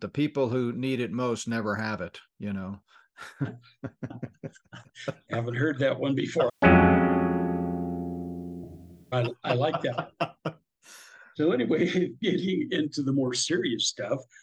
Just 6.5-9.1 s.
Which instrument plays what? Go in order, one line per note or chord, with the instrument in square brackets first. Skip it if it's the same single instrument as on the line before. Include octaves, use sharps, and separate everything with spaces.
[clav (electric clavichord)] F2 F#3 G#3 C#4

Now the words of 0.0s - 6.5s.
The people who need it most never have it. You know. Haven't heard that one before.